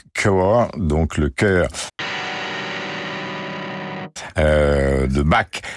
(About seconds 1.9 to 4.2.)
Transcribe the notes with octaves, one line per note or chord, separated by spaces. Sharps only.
D#3 F#3 G3 B3 D4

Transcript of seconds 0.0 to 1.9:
Choir, donc le chœur